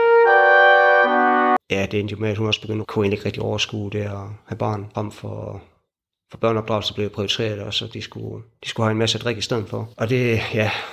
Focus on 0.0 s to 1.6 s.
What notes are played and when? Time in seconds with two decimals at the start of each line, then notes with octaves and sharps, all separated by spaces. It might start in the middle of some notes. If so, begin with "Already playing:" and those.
Already playing: A#4
0.24 F#4 B4 D5 G5
1.05 B3 D4 F#4